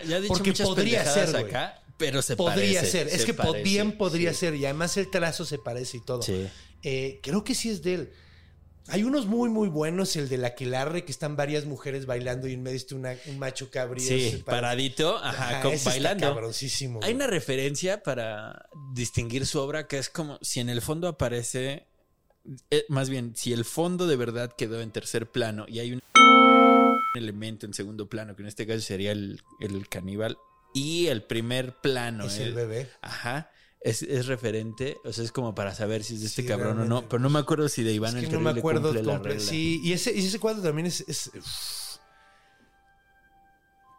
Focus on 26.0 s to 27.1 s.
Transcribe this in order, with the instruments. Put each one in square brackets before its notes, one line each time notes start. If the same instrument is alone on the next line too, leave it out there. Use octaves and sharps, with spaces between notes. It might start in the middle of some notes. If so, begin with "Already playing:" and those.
[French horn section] A#3 C4 [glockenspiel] E6 C#7 G7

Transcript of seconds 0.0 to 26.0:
Ya he dicho porque podría ser, acá, pero se Podría parece, ser. Es que parece, bien podría sí. ser. Y además el trazo se parece y todo. Sí. Eh, creo que sí es de él. Hay unos muy, muy buenos. El del Aquelarre, que están varias mujeres bailando y en medio está una- un macho cabrío. Sí, paradito, ajá, con- bailando. cabroncísimo, Hay güey. una referencia para distinguir su obra que es como si en el fondo aparece, eh, más bien, si el fondo de verdad quedó en tercer plano y hay un